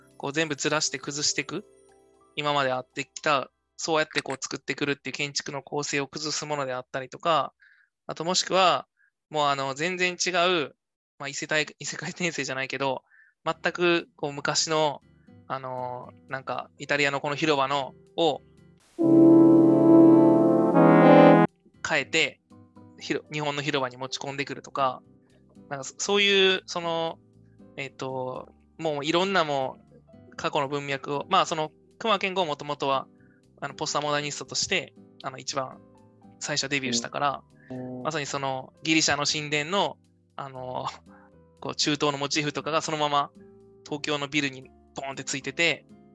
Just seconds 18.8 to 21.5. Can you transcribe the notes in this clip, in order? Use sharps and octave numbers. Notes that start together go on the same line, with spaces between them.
C#3 F3 A3 C4 D4 E4
E3 G#3 B3 C#4 D#4
C4 D4